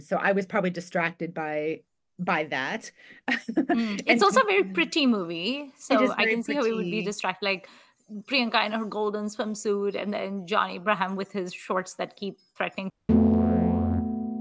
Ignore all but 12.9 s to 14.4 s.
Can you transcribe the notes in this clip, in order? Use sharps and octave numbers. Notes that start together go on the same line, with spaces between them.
F2 A3 B3 F#4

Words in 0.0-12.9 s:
So I was probably distracted by by that. Mm. It's also a very pretty movie, so I can see how it would be distracted. Like Priyanka in her golden swimsuit, and then John Abraham with his shorts that keep threatening